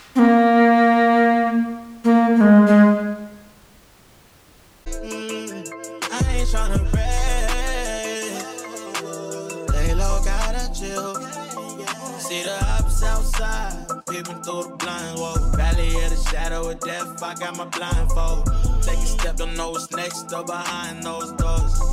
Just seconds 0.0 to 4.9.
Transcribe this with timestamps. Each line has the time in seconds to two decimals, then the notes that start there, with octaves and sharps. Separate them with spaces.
0.16 C4
0.19 A#3
2.04 A#3
2.36 A#3
2.41 G#3
2.67 G#3